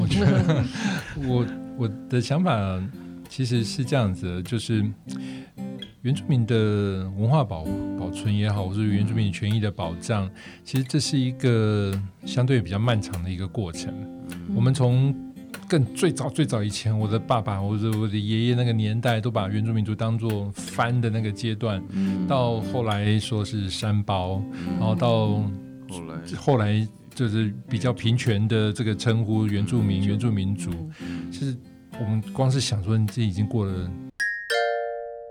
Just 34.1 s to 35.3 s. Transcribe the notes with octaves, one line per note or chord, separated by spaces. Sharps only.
G#6 A#6
A#4 D5 F5 G6 A6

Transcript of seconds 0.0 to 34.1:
我觉得我我的想法其实是这样子的，就是原住民的文化保保存也好，或者原住民权益的保障，其实这是一个相对比较漫长的一个过程。我们从更最早最早以前，我的爸爸或者我的爷爷那个年代，都把原住民族当做翻的那个阶段，到后来说是山包，然后到后来后来就是比较平权的这个称呼原住民、原住民。族，其实我们光是想说，这已经过了